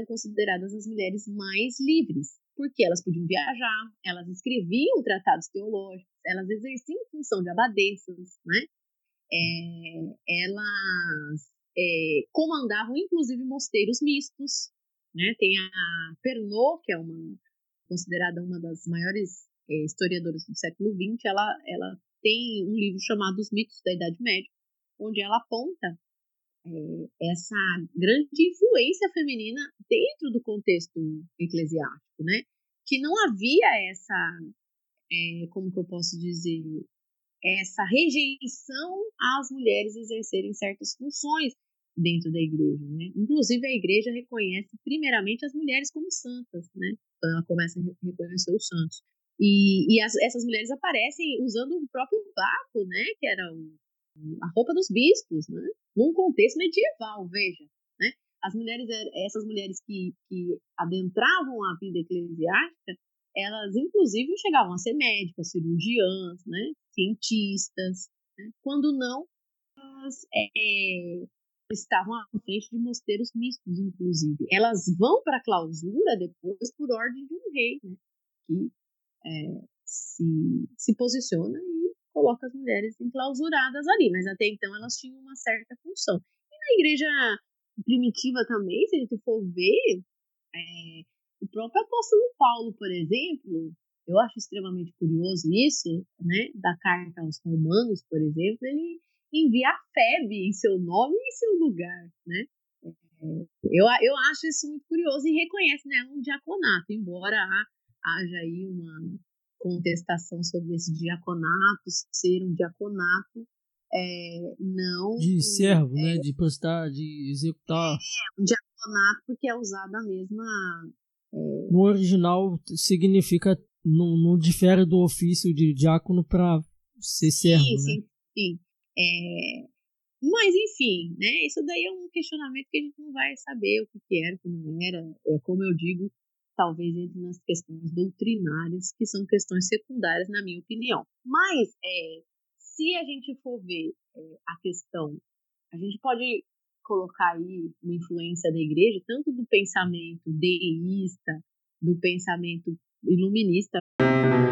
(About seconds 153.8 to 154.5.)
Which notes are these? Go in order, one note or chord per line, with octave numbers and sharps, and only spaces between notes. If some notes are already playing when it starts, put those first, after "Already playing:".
C3
C3
B2